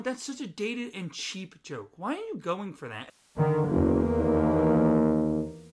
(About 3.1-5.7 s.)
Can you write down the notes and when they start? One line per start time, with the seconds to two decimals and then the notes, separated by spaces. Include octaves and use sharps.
3.37 D3 D#3
3.69 F#1 E2 A#3
4.18 D#2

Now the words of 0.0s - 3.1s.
That's such a dated and cheap joke. Why are you going for that?